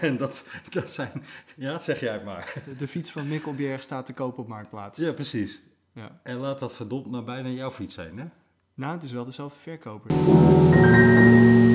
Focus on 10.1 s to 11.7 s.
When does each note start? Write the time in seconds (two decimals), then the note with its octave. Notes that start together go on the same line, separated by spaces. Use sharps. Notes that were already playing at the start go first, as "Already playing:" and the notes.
Already playing: E2 D3 F#3
10.27 E2 D3 F#3
10.73 A#2 F#3 A#6
10.84 G6
10.94 A#6
11.17 A#2 F#3 A#6